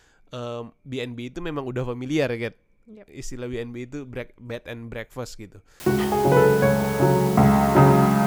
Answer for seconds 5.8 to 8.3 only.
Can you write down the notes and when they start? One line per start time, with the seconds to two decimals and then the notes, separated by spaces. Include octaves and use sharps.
5.86 C#2 F#4
6.12 G#4
6.24 C#3 F#3
6.32 B4
6.37 A4
6.62 C#2 C#5
7.00 C#3 F#3
7.37 C#2
7.75 C#3 F#3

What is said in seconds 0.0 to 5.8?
em, BNB itu memang udah familiar ya Kat Yep. istilah BNB itu break, bed and breakfast gitu.